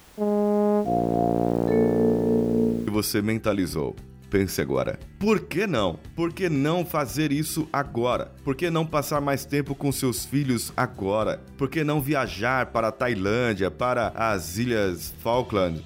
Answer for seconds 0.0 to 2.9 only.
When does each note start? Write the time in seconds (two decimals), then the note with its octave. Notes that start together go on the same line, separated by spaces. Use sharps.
0.19 G#3
0.86 A#1 F5
1.68 A#3 A4